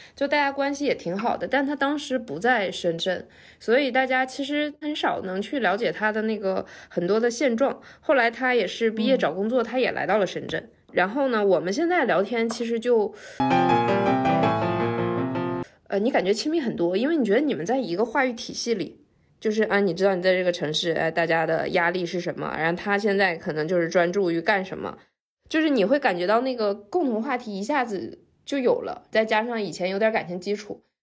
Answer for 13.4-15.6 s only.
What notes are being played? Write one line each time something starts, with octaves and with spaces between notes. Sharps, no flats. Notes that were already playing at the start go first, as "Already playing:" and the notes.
Already playing: C3 G#5
F3 G5
A#2 G#5
G3
C3 G5
E3 G3 G5
A2 G#5
F3
A#2
F3
C3
F3